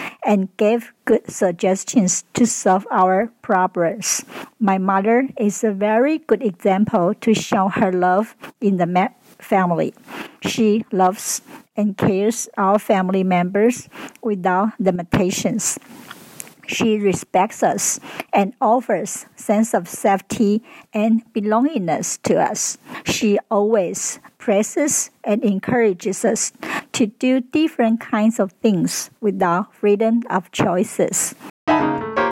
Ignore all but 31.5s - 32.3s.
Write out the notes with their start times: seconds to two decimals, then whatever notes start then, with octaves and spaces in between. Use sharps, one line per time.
31.68 D#4 E5 F#5 G#5 A5 B5
31.79 C#3 A#3 D#4
32.01 A3
32.17 A#3 F4 G4 C5 C#5